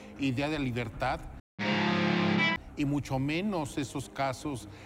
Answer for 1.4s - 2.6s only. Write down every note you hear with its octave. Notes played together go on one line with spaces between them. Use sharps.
G#2 F3
E4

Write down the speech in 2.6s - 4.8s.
y mucho menos esos casos